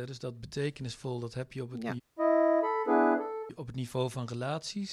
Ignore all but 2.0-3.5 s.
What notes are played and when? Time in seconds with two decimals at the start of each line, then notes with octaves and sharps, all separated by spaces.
2.19 E4 D#5
2.63 A4 B5
2.87 B3 D4 E4 G#4 B4
3.19 A4